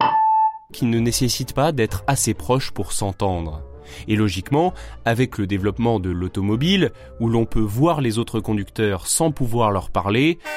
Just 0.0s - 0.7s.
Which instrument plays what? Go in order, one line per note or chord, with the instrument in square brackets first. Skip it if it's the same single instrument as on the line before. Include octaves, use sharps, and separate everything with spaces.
[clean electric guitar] A5